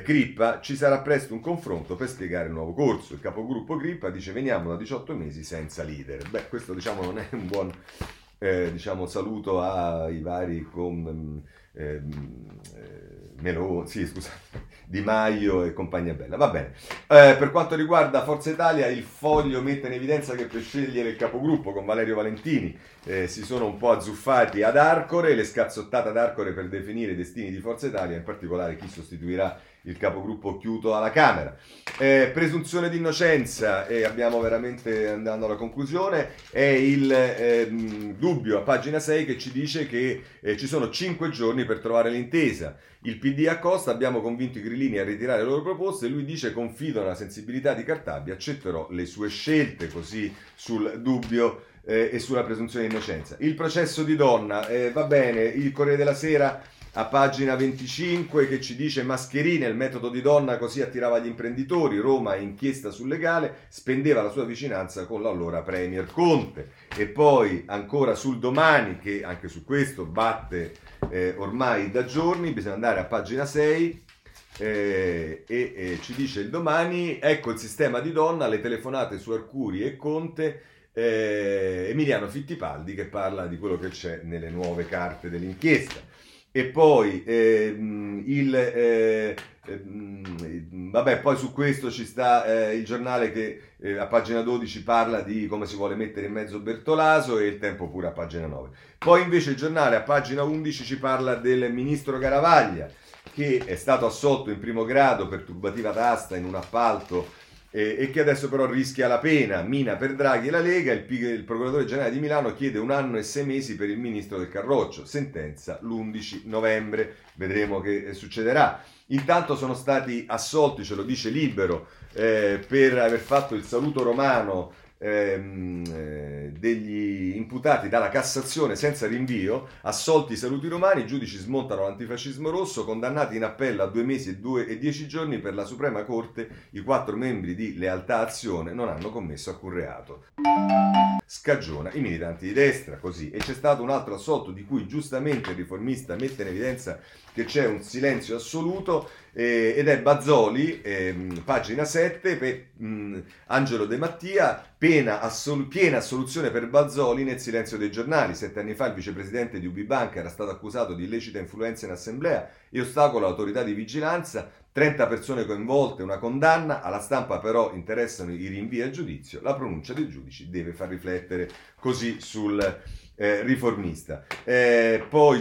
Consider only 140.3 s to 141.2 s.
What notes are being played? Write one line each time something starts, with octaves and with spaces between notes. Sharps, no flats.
D4
F5 A5
G3
E5 G5
G3
C4 F5 A5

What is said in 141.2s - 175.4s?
Scagiona i militanti di destra, così. E c'è stato un altro assolto di cui giustamente il riformista mette in evidenza che c'è un silenzio assoluto eh, ed è Bazzoli, eh, pagina 7, per, mh, Angelo De Mattia, pena assol- piena assoluzione per Bazzoli nel silenzio dei giornali. Sette anni fa il vicepresidente di UB Banca era stato accusato di illecita influenza in assemblea e ostacolo all'autorità di vigilanza, 30 persone coinvolte, una condanna, alla stampa però interessano i rinvii a giudizio, la pronuncia dei giudici deve far riflettere così sul eh, riformista. Eh, poi